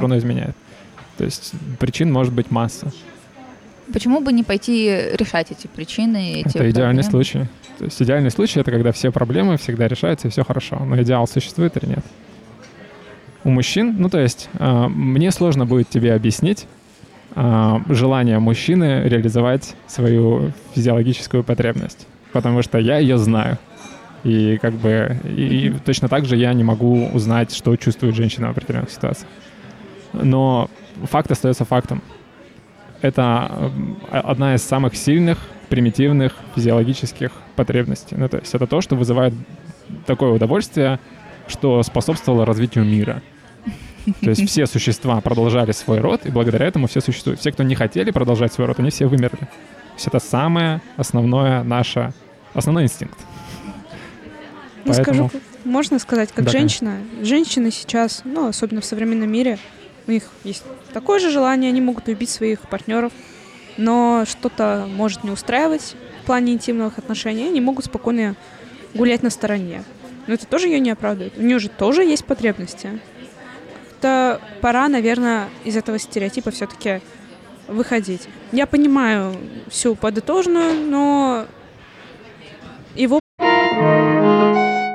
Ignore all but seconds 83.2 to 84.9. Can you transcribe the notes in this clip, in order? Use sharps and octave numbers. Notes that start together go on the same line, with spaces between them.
E4 F4 A#4 F5 A#5
D#3 A3 D#4 F4
G#3 F4
F#5